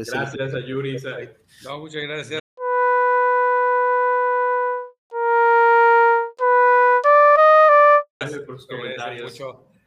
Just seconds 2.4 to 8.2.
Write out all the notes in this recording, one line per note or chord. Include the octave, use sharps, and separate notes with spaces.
B4
A#4
B4
D5
D#5
D5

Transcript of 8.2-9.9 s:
Gracias por sus comentarios. Mucho